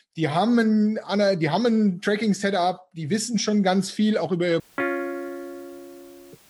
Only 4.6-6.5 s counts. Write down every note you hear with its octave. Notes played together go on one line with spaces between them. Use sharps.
C#4 F4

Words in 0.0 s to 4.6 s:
Die haben ein, die haben ein Tracking-Setup, die wissen schon ganz viel, auch über ihr